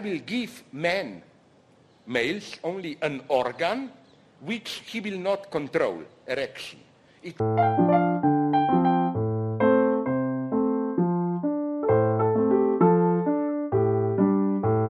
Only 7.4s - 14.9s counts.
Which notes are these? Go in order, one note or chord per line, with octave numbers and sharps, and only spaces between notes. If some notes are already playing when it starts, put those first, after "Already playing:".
Already playing: A2
F5
G5
F3 D4
D5
F5
D3 G5
G5
F3 C4
G5
A2
A3 C4 C5
C3 C5
A3 C4
F3
D4
A4
A2 C5
A4
A3 C4
G4
F3 A4
D4
A2 G4
G3 D4
A2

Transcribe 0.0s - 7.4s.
will give man, males, only an organ which he will not control, erection. It